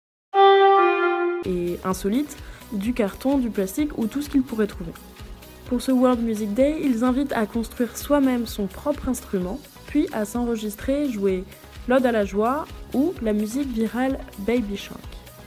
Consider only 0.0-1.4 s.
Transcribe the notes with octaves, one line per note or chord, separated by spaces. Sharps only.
G4
F4